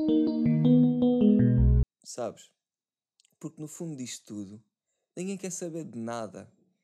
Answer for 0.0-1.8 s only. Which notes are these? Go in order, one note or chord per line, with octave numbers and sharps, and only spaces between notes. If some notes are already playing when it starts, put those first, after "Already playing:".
Already playing: D#4
A#3
D#4
D#3
B3
B3
B3
G#3
B2
B1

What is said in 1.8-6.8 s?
sabes? Porque no fundo disto tudo, ninguém quer saber de nada.